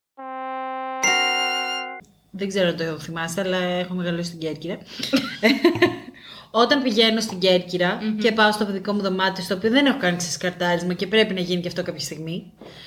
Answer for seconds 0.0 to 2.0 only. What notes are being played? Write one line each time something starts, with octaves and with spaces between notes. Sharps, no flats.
C4
F#4 A#4 F6 C7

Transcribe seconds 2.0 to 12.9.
δεν ξέρω αν το θυμάστε, αλλά έχω μεγαλώσει στην Κέρκυρα. Όταν πηγαίνω στην κερκυρα και πάω στο δικό μου δωμάτιο, στο οποίο δεν έχω κάνει ξεσκαρτάρισμα και πρέπει να γίνει και αυτό κάποια στιγμή,